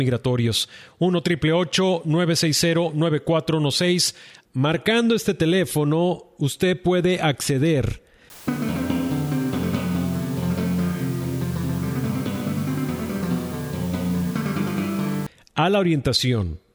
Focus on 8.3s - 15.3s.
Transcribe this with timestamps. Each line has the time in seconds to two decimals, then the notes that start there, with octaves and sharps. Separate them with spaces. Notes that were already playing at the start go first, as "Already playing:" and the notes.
8.47 D3 B3
8.62 A3
8.68 E2
8.76 C4
8.89 E2 C4
9.10 D3
9.31 C3 C4
9.52 F2 B3
9.63 A3
9.73 F2 B3
9.94 C3
10.15 D3
10.37 F2
10.42 F3
10.50 G3
10.57 F2 A3
10.78 D3 F3
10.99 C3
11.21 E2
11.41 E2 F3
11.56 E3
11.63 C3
11.69 F3
11.83 D3 G3
11.95 B3
12.04 G2 A3
12.15 C4
12.25 G2 B3
12.35 B3
12.46 D3 A3
12.57 A3
12.67 B2 C4
12.77 C4
12.88 E2 B3
12.99 A3
13.09 E2 G3
13.23 F3
13.30 B2
13.52 D3
13.73 F2
13.93 F2 B3
14.14 D3
14.35 D3 A3
14.46 G3
14.56 G2 E3
14.67 F3
14.77 G2 E3
14.99 D3